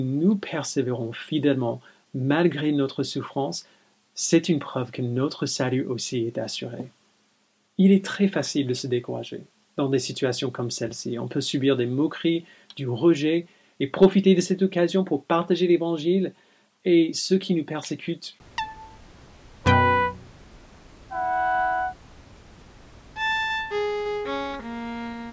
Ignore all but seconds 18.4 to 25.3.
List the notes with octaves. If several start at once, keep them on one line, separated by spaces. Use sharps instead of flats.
A5
F#2 B2 B4 G5
E4 F#5
A5
G#4
C#4
A#3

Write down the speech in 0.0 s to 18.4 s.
nous persévérons fidèlement malgré notre souffrance, c'est une preuve que notre salut aussi est assuré. Il est très facile de se décourager dans des situations comme celle-ci. On peut subir des moqueries, du rejet, et profiter de cette occasion pour partager l'Évangile, et ceux qui nous persécutent